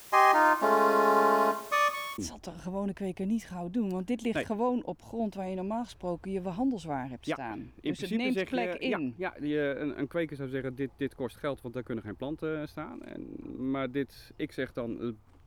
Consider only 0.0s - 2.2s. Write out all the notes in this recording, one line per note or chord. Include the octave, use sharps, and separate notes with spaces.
G4 D#5 G#5 C6
D#4 F4
G#3 A3 C#4 F4
D5 C#6 D#6
C#6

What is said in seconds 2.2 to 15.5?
Dat zal toch een gewone kweker niet gauw doen? Want dit ligt nee. gewoon op grond waar je normaal gesproken je handelswaar hebt ja, staan. In dus principe het neemt zeg plek in. Ja, ja je, een, een kweker zou zeggen, dit, dit kost geld, want daar kunnen geen planten staan. En, maar dit, ik zeg dan, het,